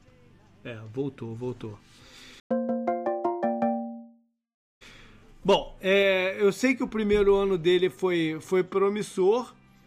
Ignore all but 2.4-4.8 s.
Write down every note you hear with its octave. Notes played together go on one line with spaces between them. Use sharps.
A#3 C5
A#3 C5
F4 C5 F5
F4 D5 G5
F4 F5 A#5
A#3 D5 G5
A#3 D5 G5